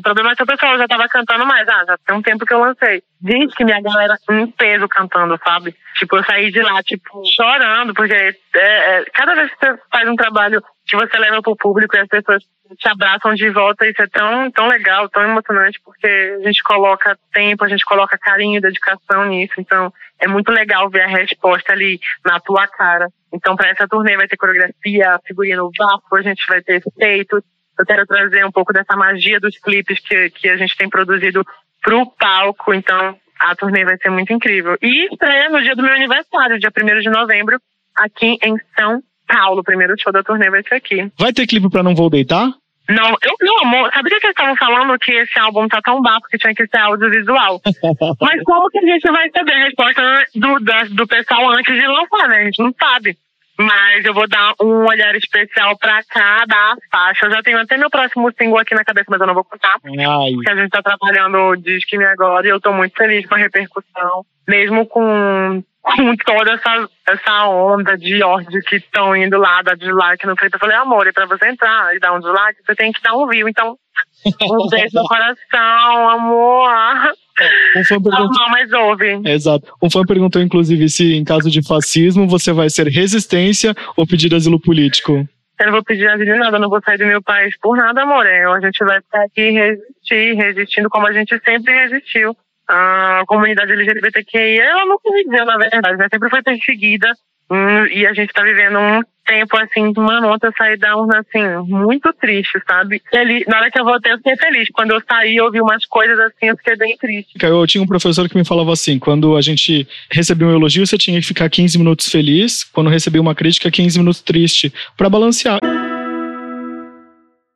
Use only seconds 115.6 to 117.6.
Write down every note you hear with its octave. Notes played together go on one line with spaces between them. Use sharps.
B3 E4 A6 F#7